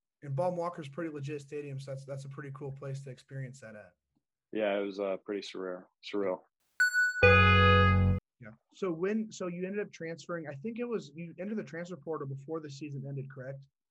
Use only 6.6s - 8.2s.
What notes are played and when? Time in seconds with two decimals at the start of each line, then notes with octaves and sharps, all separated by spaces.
6.80 F#6
7.23 F#1 G#4 B4